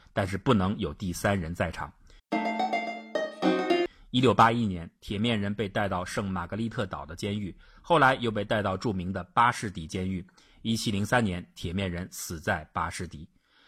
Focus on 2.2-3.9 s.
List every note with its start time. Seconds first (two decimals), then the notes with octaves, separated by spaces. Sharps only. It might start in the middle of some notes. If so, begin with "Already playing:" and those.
2.32 A3 D#4 F5
2.45 F5
2.59 F#5
2.73 F5
2.87 F5
3.15 D#5
3.42 F#3 C4 D#4 F#4
3.59 F#4
3.70 F4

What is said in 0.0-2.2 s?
但是不能有第三人在场。